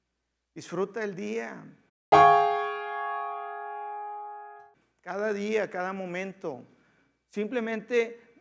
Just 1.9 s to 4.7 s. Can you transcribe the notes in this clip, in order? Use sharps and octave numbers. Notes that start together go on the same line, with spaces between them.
G#4 F5 G5 C#6